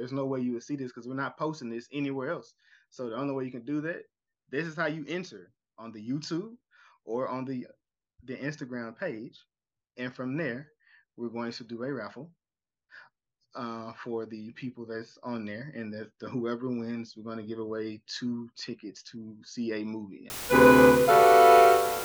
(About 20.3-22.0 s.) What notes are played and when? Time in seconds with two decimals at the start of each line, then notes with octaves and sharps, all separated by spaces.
20.51 D2 C3 G#4 B4
21.08 F#4 G4 A4 B4 D5 F5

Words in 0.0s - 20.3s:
There's no way you would see this because we're not posting this anywhere else. So the only way you can do that this is how you enter on the youtube or on the the instagram page. And from there we're going to do a raffle uh, for the people that's on there, and that the whoever wins, we're going to give away two tickets to see a movie.